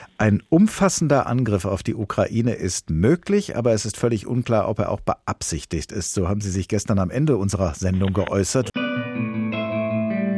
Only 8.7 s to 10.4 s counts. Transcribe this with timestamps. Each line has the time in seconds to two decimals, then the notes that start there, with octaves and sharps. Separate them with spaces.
8.76 B3 B4 D5
8.96 B2
9.15 A2
9.34 A2
9.52 A2 C5 E5
9.72 A2
9.91 A2
10.10 G3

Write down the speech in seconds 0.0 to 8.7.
Ein umfassender Angriff auf die Ukraine ist möglich, aber es ist völlig unklar, ob er auch beabsichtigt ist. So haben Sie sich gestern am Ende unserer Sendung geäußert.